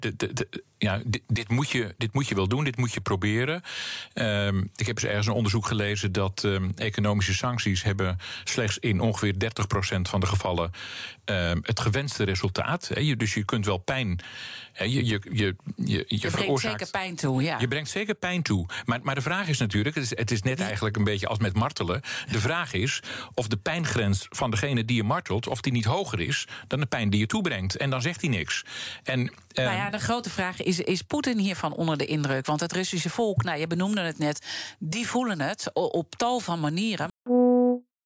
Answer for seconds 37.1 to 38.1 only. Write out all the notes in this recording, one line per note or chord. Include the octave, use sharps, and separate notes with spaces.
B3